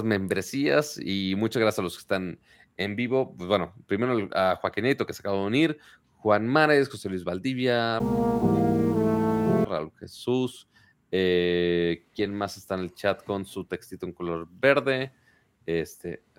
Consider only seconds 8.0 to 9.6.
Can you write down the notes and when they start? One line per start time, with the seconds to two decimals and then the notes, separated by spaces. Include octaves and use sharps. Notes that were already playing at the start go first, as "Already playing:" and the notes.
Already playing: C#2 B2 G#3 A#3
8.41 G#2 E3 G3 A#3
8.93 A3
9.46 C3 F3 G#3